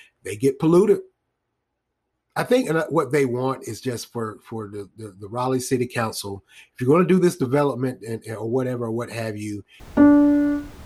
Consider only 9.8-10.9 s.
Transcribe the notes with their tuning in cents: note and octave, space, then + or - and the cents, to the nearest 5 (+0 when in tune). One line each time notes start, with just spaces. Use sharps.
D4 -20